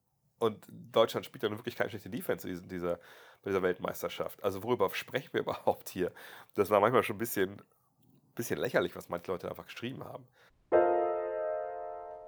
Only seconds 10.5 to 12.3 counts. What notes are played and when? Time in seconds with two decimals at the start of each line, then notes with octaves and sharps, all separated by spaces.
10.72 F4 A4 A#4 C5 D#5 F5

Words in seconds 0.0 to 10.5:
Und Deutschland spielt ja nun wirklich keine schlechte Defense in dieser, dieser Weltmeisterschaft. Also worüber sprechen wir überhaupt hier? Das war manchmal schon ein bisschen, bisschen lächerlich, was manche Leute einfach geschrieben haben.